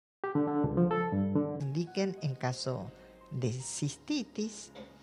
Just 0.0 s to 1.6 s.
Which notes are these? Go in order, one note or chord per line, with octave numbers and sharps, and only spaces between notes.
G4
D3
D3
C#2
F3
A4
G2
D3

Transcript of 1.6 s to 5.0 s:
indiquen en caso de cistitis,